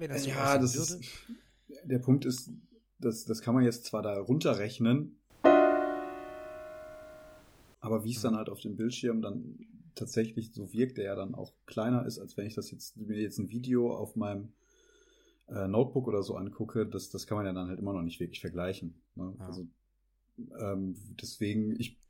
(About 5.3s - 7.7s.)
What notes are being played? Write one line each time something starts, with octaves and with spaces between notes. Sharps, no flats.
D4 F4 F#4 D#5 E5